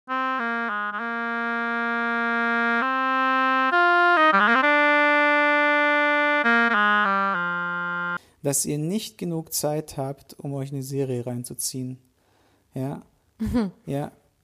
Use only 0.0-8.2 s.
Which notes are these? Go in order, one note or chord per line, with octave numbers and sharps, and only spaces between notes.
C4
A#3
G#3
G#3
A#3
C4
F4
D#4
G3
G#3
A#3
C4
D4
A#3
A#3
G#3
G3
F3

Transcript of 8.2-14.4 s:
dass ihr nicht genug Zeit habt, um euch eine Serie reinzuziehen. Ja. Mhm. Ja.